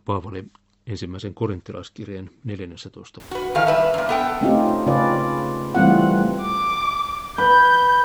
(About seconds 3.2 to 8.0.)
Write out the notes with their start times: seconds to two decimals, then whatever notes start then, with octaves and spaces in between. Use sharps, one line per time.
3.31 F#4 B4
3.55 D#3 E3 A4 F5
3.67 G3 B4 E5
3.94 F#2 A#2
4.09 B3 A4 G5
4.41 A3 C4 C#4 D#4 F4 G4
4.87 C#3 C#4 F4 B4 D5
5.75 E3 G3 A3 C4 F4 F#5
6.41 D6
7.38 B4 G6